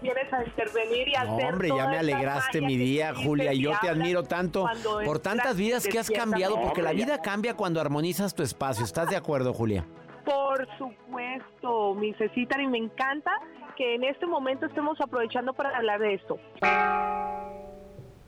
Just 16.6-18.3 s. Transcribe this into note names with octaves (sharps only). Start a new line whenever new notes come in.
G3 F#4 G#4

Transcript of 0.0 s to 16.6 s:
vienes a intervenir y a No, hacer hombre, ya me alegraste mi día, Julia, y yo te admiro tanto por tantas vidas que has cambiado, porque la vida cambia cuando armonizas tu espacio. ¿Estás de acuerdo, Julia? Por supuesto, mi y me encanta que en este momento estemos aprovechando para hablar de esto,